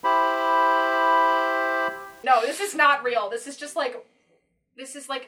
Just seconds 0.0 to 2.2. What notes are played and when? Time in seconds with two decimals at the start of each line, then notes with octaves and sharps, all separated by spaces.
0.04 E4 G4 C5 B5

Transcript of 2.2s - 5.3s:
No, this is not real. This is just like this is like